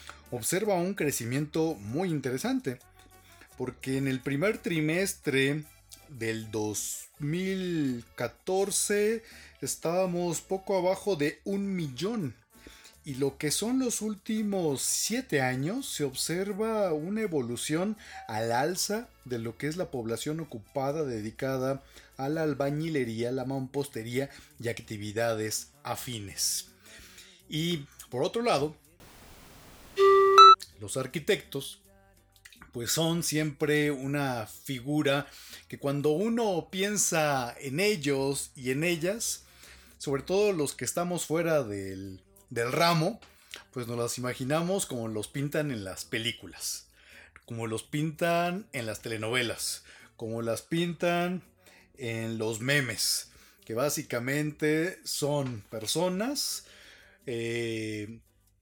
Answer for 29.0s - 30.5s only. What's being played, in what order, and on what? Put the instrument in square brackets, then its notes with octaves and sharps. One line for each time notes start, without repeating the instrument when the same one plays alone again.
[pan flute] G4
[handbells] E6